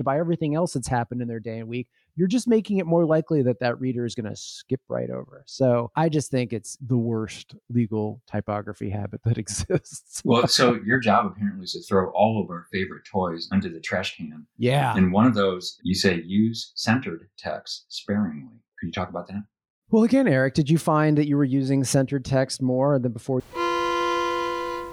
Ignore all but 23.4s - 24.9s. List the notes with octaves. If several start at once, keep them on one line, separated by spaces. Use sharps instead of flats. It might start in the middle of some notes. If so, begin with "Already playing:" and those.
F4 B4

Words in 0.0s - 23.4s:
by everything else that's happened in their day and week, you're just making it more likely that that reader is going to skip right over. So I just think it's the worst legal typography habit that exists. well, so your job apparently is to throw all of our favorite toys under the trash can. Yeah. And one of those, you say use centered text sparingly. Could you talk about that? Well, again, Eric, did you find that you were using centered text more than before